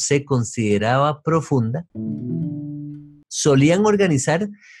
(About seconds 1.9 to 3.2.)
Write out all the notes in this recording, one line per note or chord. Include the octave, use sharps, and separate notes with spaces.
A2
D3
B2
E3
D3